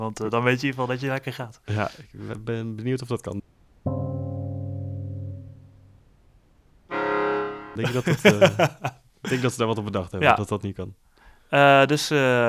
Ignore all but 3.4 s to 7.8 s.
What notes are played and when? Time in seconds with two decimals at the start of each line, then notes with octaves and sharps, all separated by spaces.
3.86 G2 C#3 C4
6.91 G#2 C#3 F3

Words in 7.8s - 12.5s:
Denk je dat, dat, eh, ik denk dat ze daar wat op bedacht hebben, Ja. dat dat niet kan. Dus